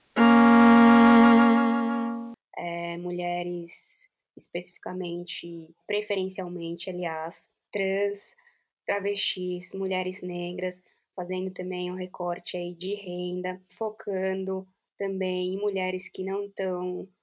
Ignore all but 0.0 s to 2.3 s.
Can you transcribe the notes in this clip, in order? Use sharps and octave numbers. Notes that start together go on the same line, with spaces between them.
A#3 C#4